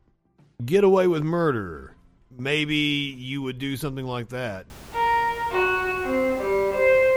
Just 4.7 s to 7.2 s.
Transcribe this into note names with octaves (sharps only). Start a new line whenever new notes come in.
A#4
F#4
C4
G3
C5